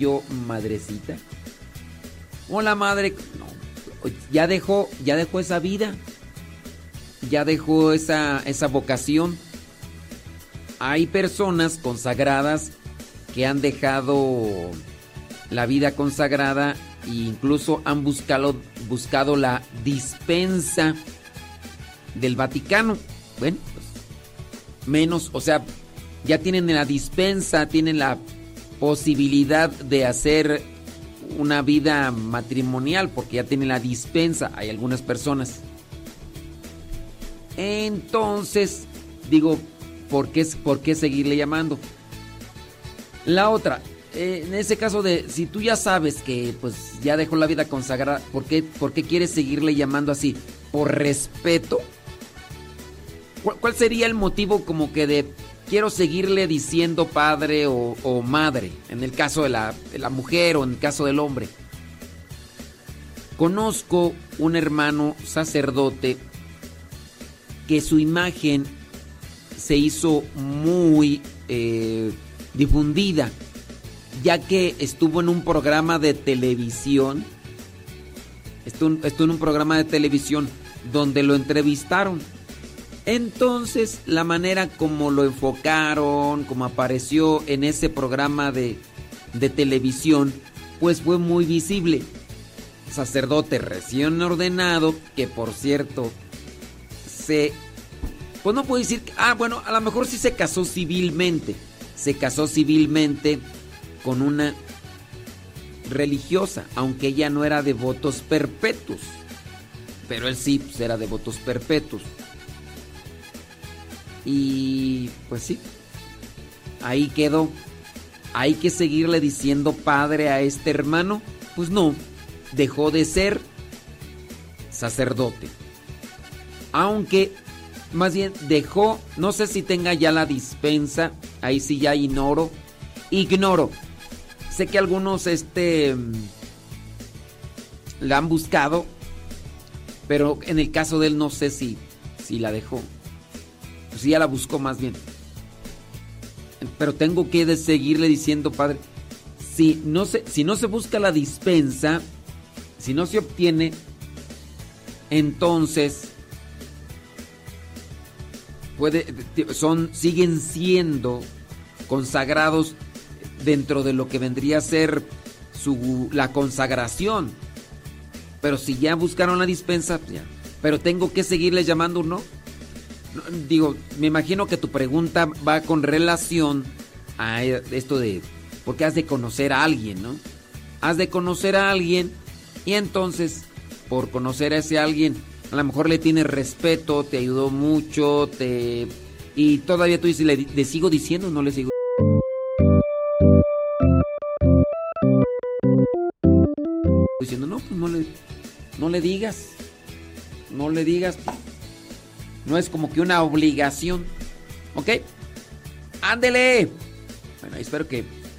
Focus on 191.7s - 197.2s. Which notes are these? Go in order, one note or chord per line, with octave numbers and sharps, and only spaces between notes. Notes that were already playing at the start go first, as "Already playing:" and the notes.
Already playing: B4
G2 D3 A3 C5
F2 D3 G3 B3 D5
F2 D3 G3 B3
E2 C3 F3 C4 E5
D5
D5
E2 C3 F3 C4 D5
E5
E5
C3 G3 C4 D5
B4
B4
C3 G3 C4 B4
B4
F4
F2 E3 G3 C4 E4
D4
D4
E4
F2 E3 G3 C4 C5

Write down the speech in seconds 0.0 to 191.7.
yo madrecita. Hola madre, no, ya dejó, ya dejó esa vida, ya dejó esa, esa vocación. Hay personas consagradas que han dejado la vida consagrada e incluso han buscado, buscado la dispensa del Vaticano. Bueno, pues, menos, o sea, ya tienen la dispensa, tienen la posibilidad de hacer una vida matrimonial porque ya tiene la dispensa, hay algunas personas. Entonces, digo, ¿por qué, por qué seguirle llamando? La otra, eh, en ese caso de si tú ya sabes que pues ya dejó la vida consagrada, ¿por qué, por qué quieres seguirle llamando así? ¿Por respeto? ¿Cuál, cuál sería el motivo como que de quiero seguirle diciendo padre o, madre? En el caso de la, de la mujer o en el caso del hombre. Conozco un hermano sacerdote que su imagen se hizo muy eh, difundida, ya que estuvo en un programa de televisión, estuvo, estuvo en un programa de televisión donde lo entrevistaron. Entonces, la manera como lo enfocaron, como apareció en ese programa de, de televisión, pues fue muy visible. Sacerdote recién ordenado, que por cierto, se... Pues no puedo decir... Ah, bueno, a lo mejor sí se casó civilmente. Se casó civilmente con una religiosa, aunque ella no era de votos perpetuos. Pero él sí, pues era de votos perpetuos. Y pues sí, ahí quedó. ¿Hay que seguirle diciendo padre a este hermano? Pues no, dejó de ser sacerdote. Aunque, más bien, dejó, no sé si tenga ya la dispensa, ahí sí ya ignoro. Ignoro. Sé que algunos, este, mm, la han buscado, pero en el caso de él no sé si, si la dejó. Pues sí, ya la buscó más bien. Pero tengo que seguirle diciendo, padre, si no se, si no se busca la dispensa, si no se obtiene, entonces puede, son, siguen siendo consagrados dentro de lo que vendría a ser su, la consagración. Pero si ya buscaron la dispensa, pues ya. Pero tengo que seguirles llamando, ¿no? No, Digo, me imagino que tu pregunta va con relación a esto de, porque has de conocer a alguien, ¿no? Has de conocer a alguien y entonces, por conocer a ese alguien, a lo mejor le tienes respeto, te ayudó mucho, te... Y todavía tú dices, ¿le, sigo diciendo? No le sigo